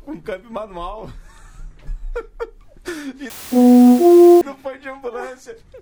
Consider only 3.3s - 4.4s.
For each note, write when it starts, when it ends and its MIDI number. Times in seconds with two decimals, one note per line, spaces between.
3.52 3.92 59
4.00 4.39 65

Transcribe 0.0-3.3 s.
com câmbio manual. E